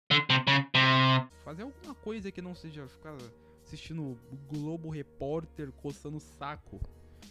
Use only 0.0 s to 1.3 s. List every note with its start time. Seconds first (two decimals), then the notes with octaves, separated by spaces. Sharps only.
0.11 D3
0.30 C3
0.47 C#3
0.75 C3